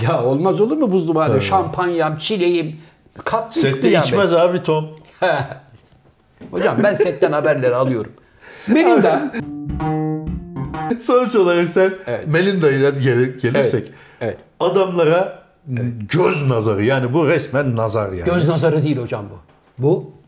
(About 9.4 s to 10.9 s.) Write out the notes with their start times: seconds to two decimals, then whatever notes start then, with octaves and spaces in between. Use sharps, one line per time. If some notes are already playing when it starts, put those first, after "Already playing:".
Already playing: D3
9.69 D3
9.80 D#3
10.27 F3
10.56 C3
10.65 D3
10.74 D#3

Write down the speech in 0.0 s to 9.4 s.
Ya olmaz olur mu buzlu badem? Şampanyam, çileğim. Kap Sette içmez abi Tom. Hocam ben setten haberleri alıyorum. Melinda.